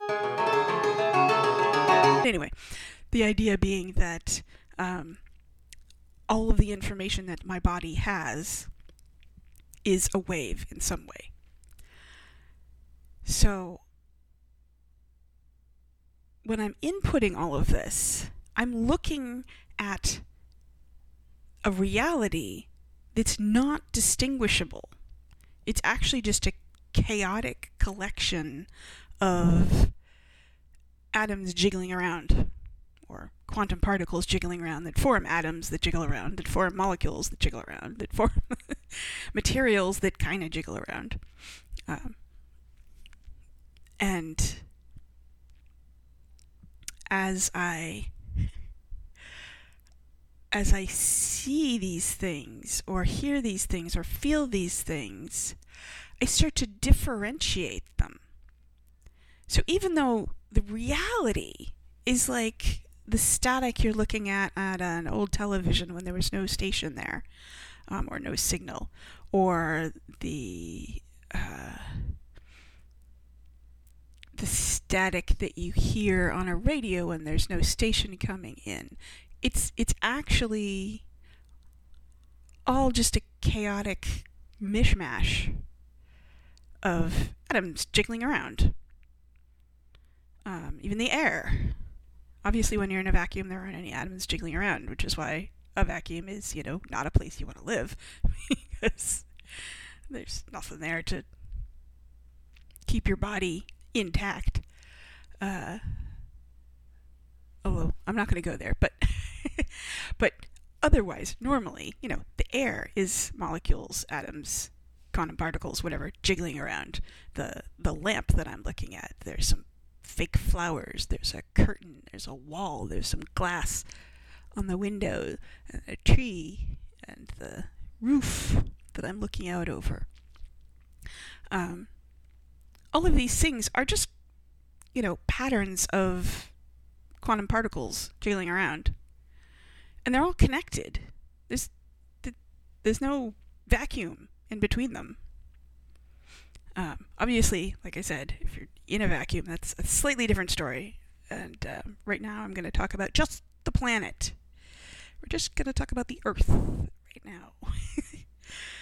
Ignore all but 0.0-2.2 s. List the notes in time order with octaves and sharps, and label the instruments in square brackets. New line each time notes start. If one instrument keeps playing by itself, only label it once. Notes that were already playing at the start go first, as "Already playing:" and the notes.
Already playing: [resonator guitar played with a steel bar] G#4
G#3
B2
F#3 A3
A4
D3 G#4
F3 A3
B2 G#4
A3
C#3 F#4
F#3 A3 A4
B2 G#4
F#3 A3
D3 G#4
F#3 A3 F#4
C#3 G#4